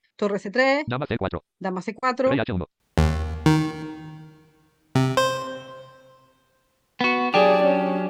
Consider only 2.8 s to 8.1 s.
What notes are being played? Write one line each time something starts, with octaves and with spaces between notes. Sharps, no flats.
D#2
D#3
C3
C5
B3 F#4
F#3 D4 G4 G#4 D5
C#4